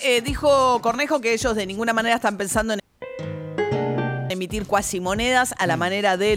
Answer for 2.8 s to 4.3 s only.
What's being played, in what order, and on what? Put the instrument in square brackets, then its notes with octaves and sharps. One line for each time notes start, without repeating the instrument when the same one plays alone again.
[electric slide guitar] B4 C5
[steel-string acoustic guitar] G#2 D#3
[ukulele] G#4 [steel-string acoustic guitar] F#5
[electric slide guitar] C3 D#5 F#5 [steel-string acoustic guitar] A3 A#3 D4
[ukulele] G4